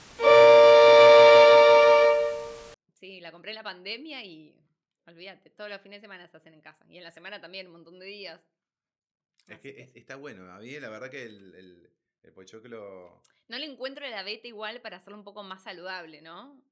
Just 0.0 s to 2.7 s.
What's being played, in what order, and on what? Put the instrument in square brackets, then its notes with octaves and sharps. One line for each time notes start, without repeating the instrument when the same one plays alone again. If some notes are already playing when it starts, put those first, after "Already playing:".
[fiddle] A#4 D5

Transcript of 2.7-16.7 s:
Sí, la compré en la pandemia y olvídate, todos los fines de semana se hacen en casa. Y en la semana también, un montón de días. Es que, está bueno. A mí la verdad que el, el, el pochoclo... No le encuentro la beta igual para hacerlo un poco más saludable, ¿no?